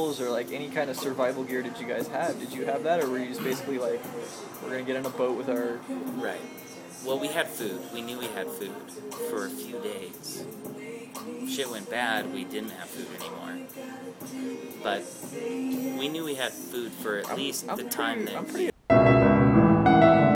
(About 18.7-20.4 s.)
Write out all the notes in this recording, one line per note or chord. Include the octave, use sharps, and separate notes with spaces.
C#2 B2 E5
E5
C#2 B2
A1 A2 E3
A1 A2 E3 F#5
E5
D3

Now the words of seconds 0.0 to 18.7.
like any kind of survival gear did you guys have? Did you have that, or were you just basically like, we're gonna get on a boat with our? Right. Well, we had food. We knew we had food for a few days. Shit went bad. We didn't have food anymore. But we knew we had food for at least the pretty, time that I'm pretty we-